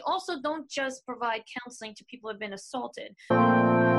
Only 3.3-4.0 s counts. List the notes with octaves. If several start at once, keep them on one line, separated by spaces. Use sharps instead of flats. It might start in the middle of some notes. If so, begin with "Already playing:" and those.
Already playing: A#2 F3 A3 C4 G5